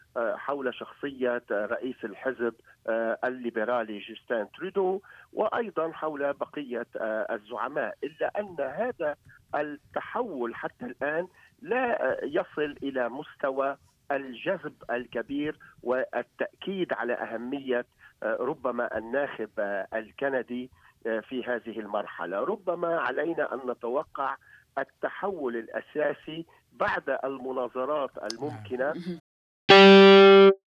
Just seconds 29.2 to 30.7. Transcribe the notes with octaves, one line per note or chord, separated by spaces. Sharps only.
G4 D5